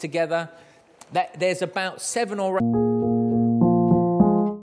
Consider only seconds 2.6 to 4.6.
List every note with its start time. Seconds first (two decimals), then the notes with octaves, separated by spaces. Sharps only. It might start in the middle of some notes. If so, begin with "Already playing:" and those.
Already playing: A#2
2.73 G#4
3.02 A#2
3.31 A#2
3.61 F3
3.91 F3
4.20 G#3